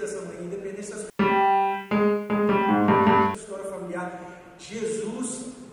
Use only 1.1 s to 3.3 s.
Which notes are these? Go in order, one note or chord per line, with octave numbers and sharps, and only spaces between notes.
G3
G#3
G#3
G3
G#2
G2
G2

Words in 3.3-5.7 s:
história familiar. Jesus